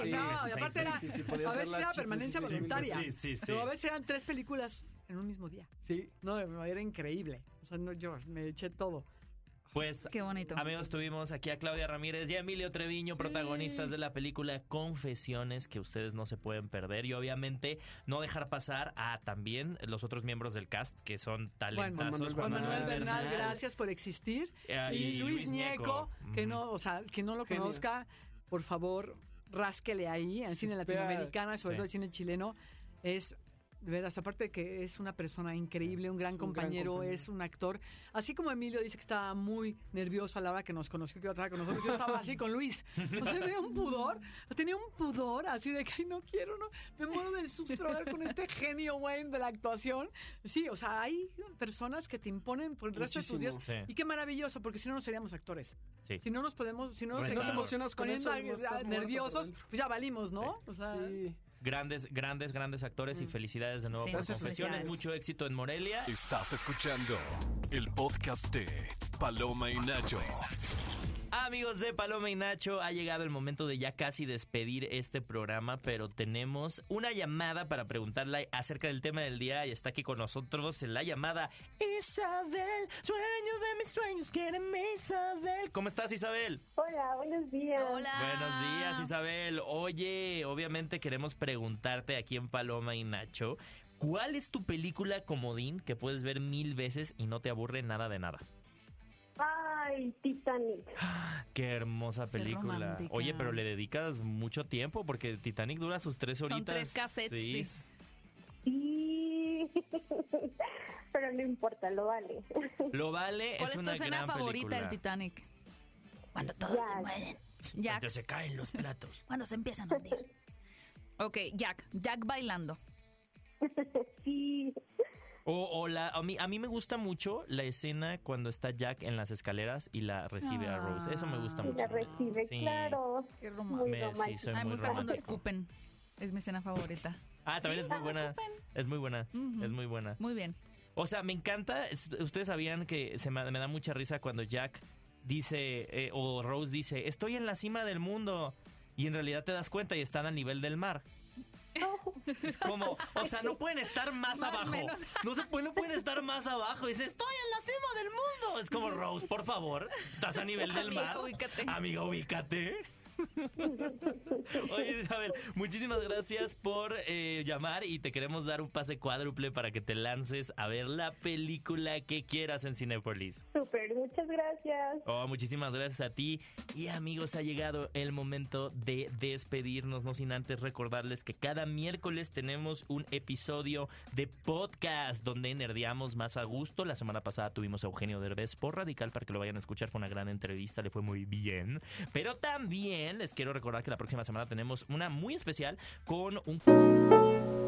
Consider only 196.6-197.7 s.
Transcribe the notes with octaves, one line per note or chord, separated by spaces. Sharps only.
B2 F#3 A3 C#4 D#4
A4